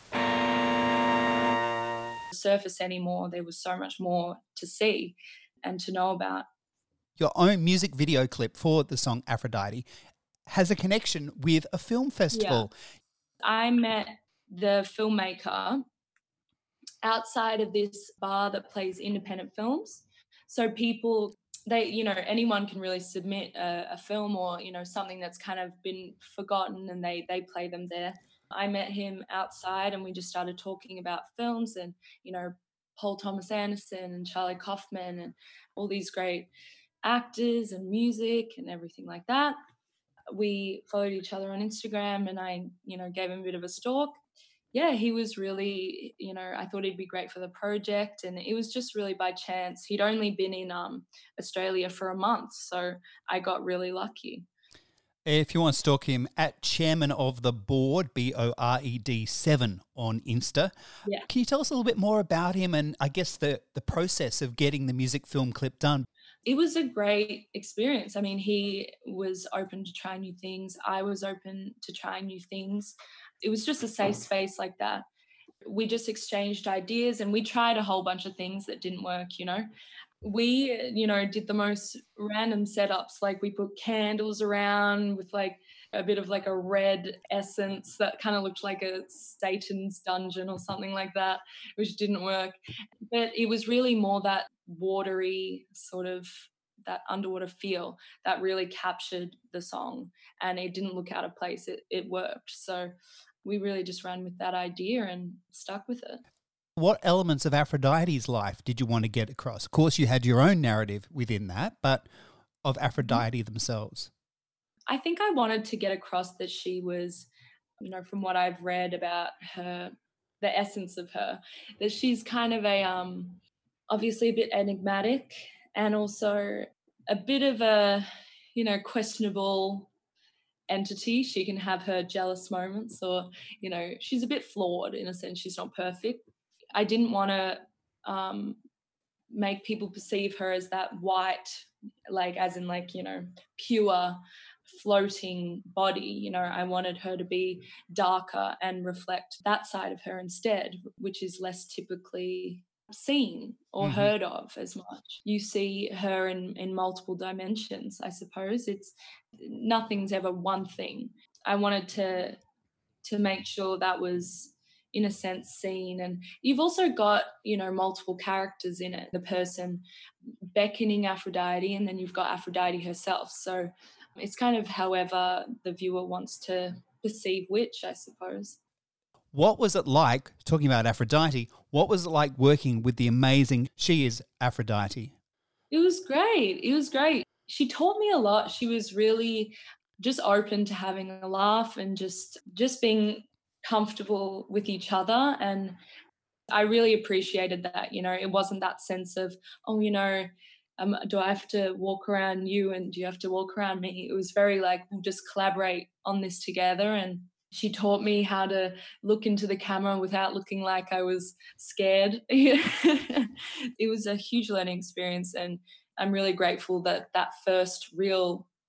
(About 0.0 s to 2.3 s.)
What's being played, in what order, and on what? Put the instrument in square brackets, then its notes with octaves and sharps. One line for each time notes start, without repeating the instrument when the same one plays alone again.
[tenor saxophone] A#2 [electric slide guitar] A3 B3 A5 [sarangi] A#5